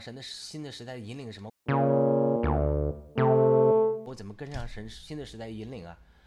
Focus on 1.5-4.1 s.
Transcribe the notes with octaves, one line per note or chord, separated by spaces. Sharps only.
A#2 C#3
D2
C3 A3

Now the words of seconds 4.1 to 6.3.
我怎么跟上神新的时代引领啊？